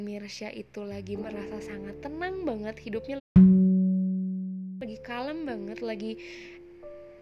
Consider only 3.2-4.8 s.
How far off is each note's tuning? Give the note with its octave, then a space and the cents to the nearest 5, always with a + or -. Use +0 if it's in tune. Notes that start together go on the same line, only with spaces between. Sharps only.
F#3 +25